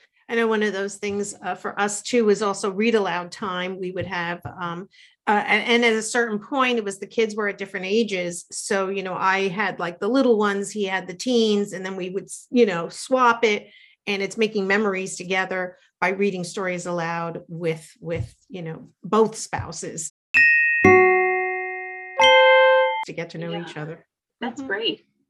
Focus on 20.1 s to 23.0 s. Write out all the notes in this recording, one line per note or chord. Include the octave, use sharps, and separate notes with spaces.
A#6 D#7 E7
F#4 C7
C5 A5 C7 G7